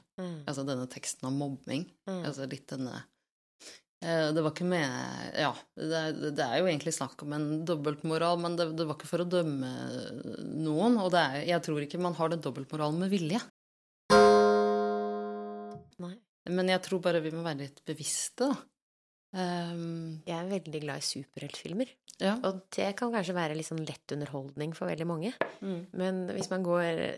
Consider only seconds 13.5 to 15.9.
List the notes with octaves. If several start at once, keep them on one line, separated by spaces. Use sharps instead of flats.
G#3 D#4 C5 F5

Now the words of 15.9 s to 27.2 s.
Nei. Men jeg tror bare vi må være litt bevisste, da. Um, Jeg er veldig glad i superheltfilmer, ja. og det kan kanskje være litt sånn lett underholdning for veldig mange. Mm. Men hvis man går